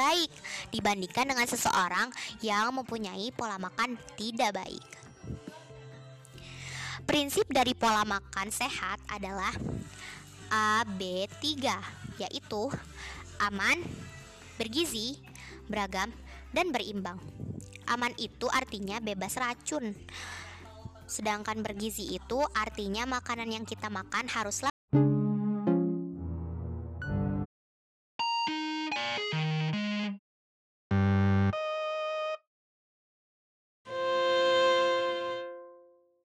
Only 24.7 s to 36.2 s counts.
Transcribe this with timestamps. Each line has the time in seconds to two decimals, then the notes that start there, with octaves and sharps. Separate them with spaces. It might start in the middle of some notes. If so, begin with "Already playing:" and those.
24.93 C#3 G#3 D4 G#4
25.67 F3 C#4 F4
26.14 E2 A#2
27.02 G1 C2 D3 F#6
28.20 A#5
28.48 D#4
28.92 D5 G#5
29.18 G#4
29.33 D#3
29.73 G#3
30.91 G2
31.53 D#5
33.91 F4 C5